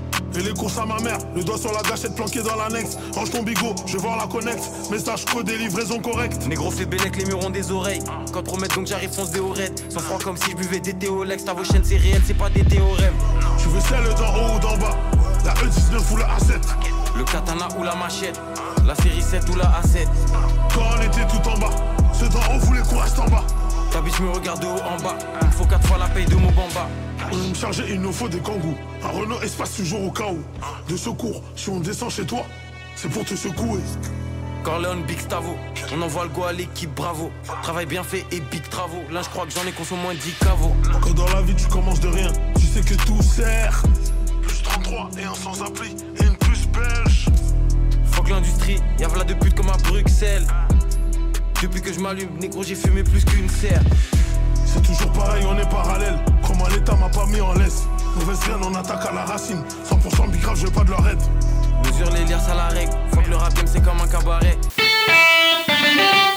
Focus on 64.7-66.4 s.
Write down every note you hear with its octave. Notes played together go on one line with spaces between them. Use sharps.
A4
E4
D4
D4
G4
G4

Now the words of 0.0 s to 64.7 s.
Et les courses à ma mère, le doigt sur la gâchette planquée dans l'annexe. Range ton bigot, je vais voir la connect. Message codé, livraison correcte. Négro fait bélec, les murs ont des oreilles. Quand promettre donc j'arrive, fonce des oreilles. Sans froid comme si je buvais des théolex. Ta vos chaînes, c'est réel, c'est pas des théorèmes. Tu veux celle d'en haut ou d'en bas? La E19 ou la A7 Le katana ou la machette La série 7 ou la A7 Quand on était tout en bas, ceux d'en haut voulaient qu'on reste en bas. Ta biche me regarde de haut en bas. Il faut quatre fois la paye de mon bamba. Pour me charger, il nous faut des kangous. Un Renault espace toujours au cas où. De secours, si on descend chez toi, c'est pour te secouer. Corleone, Big Stavo, on envoie le go à l'équipe, bravo. Travail bien fait et big travaux. Là, je crois que j'en ai consommé moins 10 caveaux. Quand dans la vie tu commences de rien, tu sais que tout sert. Plus 33 et un sans appli et une plus belge. Fuck l'industrie, y'a v'là de pute comme à Bruxelles. Depuis que je m'allume, négro, j'ai fumé plus qu'une serre. C'est toujours pareil, on est parallèle. Comment l'état m'a pas mis en laisse? Mauvaise graine, on attaque à la racine. 100% bicrave, je veux pas de leur aide. Mesure les liens, ça la règle. Faut que le rap game, c'est comme un cabaret.